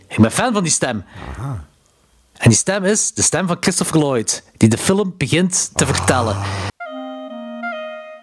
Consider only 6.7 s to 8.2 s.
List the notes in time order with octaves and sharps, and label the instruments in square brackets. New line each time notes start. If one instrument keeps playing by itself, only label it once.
[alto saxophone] F5
[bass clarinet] C4 [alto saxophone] D#5
[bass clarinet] A#3 [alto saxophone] D#5
[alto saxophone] F5
D#5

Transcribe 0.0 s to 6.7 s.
Ik ben fan van die stem. Aha. En die stem is de stem van Christopher Lloyd, die de film begint te vertellen.